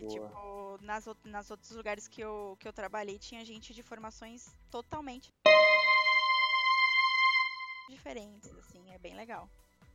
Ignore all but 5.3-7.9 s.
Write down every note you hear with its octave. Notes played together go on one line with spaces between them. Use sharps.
D#5 C6